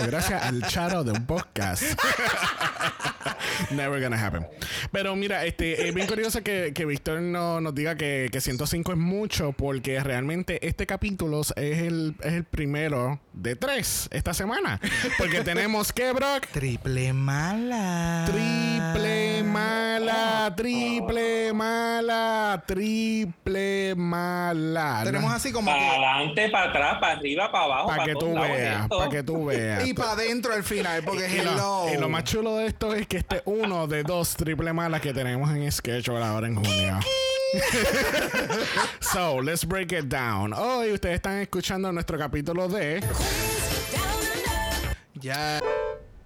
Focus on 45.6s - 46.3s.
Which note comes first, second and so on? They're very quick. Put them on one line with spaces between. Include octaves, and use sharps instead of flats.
B4 A4 D5 C5